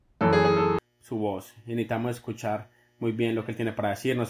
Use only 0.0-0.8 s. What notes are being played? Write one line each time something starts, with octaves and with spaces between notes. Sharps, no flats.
F#1 F#2 E3 A4
G#4
G#4
A4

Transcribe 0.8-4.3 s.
su voz y necesitamos escuchar muy bien lo que Él tiene para decirnos.